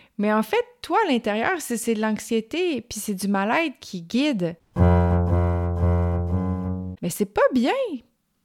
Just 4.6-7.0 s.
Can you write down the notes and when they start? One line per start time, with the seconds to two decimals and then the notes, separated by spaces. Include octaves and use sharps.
4.77 F2
5.28 F2
5.78 F2
6.29 F#2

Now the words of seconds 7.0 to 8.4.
Mais c'est pas bien.